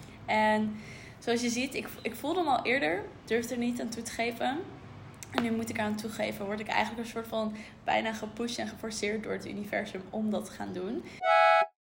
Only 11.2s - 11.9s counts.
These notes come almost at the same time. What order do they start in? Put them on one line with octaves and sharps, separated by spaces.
F#5 E5 G#5